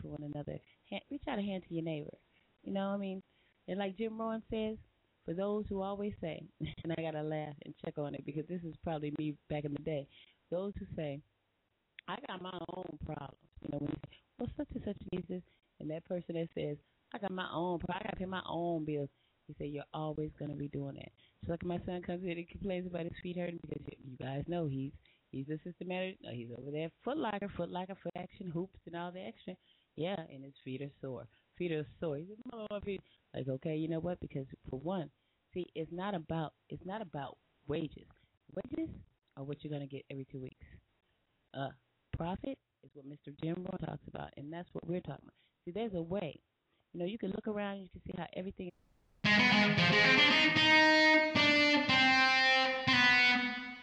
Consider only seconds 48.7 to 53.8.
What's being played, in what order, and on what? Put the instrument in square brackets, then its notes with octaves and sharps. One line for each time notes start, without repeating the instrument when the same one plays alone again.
[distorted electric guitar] G#3
B3
G#3
F3
G#3
C4
D4
D#4
D#4
D4
C4
C4
B3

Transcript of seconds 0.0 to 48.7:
for one another, hand, reach out a hand to your neighbor. You know, I mean, and like Jim Rohn says, for those who always say, and I gotta laugh and check on it because this is probably me back in the day. Those who say, I got my own problems. You know, when you say, well, such and such needs this, and that person that says, I got my own, I gotta pay my own bills. He said, you're always gonna be doing that. So like my son comes in and complains about his feet hurting because you guys know he's he's a systematic. No, he's over there, Foot Locker, Foot Locker, Foot Action, hoops, and all the extra. Yeah, and his feet are sore. Feet are sore. He said, my feet. Like, okay, you know what? Because for one, see, it's not about it's not about wages. Wages are what you're gonna get every two weeks. Uh, profit is what Mr. Jim Rohn talks about, and that's what we're talking about. See, there's a way. You know, you can look around, you can see how everything